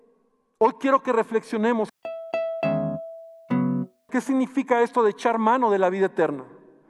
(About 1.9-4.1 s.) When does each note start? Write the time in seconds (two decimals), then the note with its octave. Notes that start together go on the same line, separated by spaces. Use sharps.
2.05 E5
2.34 E5
2.63 E2 D#3 G#3 C#4 E5
3.50 C#3 F#3 B3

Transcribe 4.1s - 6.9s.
¿Qué significa esto de echar mano de la vida eterna?